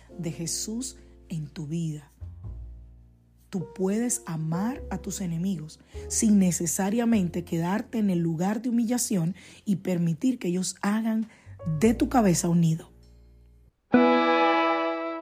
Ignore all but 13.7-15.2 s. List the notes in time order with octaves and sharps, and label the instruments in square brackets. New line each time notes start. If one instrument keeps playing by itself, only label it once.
[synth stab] B3 [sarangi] E4 [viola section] B4 D5 G#5